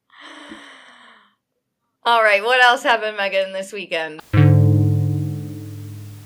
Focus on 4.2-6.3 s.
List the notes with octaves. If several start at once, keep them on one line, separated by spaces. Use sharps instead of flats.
G#2 D3